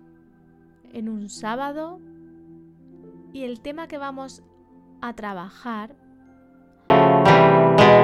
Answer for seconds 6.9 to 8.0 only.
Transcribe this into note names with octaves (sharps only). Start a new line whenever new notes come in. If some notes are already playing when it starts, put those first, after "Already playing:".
Already playing: C#3 F3 A3 F#4
C3 E3 G3
B2 G#3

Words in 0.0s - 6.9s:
en un sábado y el tema que vamos a trabajar